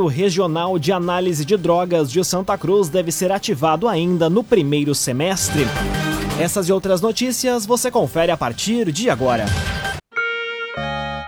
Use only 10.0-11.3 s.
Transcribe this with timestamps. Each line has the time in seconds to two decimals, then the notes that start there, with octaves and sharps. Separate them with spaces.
10.16 A#4 F6 C#7
10.77 D2 C#5 D#5 F5 G#5